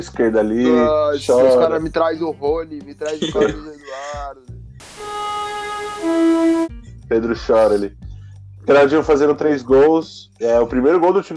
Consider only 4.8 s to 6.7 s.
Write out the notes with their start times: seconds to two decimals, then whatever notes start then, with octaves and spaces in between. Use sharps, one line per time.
5.01 G#4
6.01 E4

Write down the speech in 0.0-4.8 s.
esquerda ali. Nossa, chora. os caras me traz o Rony, me traz o Carlos Eduardo.